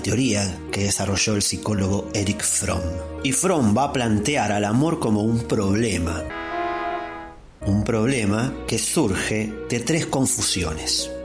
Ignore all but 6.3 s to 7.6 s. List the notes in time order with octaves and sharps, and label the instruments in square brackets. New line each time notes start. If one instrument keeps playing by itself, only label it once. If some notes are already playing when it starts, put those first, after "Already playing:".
Already playing: [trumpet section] G#3 B3 E4 G#4
[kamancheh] F4